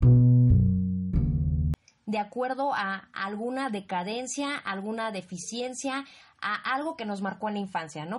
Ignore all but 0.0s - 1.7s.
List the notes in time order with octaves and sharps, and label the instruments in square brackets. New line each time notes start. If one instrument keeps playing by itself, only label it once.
[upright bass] B2
F#2
F#1 D#2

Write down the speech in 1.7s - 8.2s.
de acuerdo a alguna decadencia, alguna deficiencia, a algo que nos marcó en la infancia, ¿no?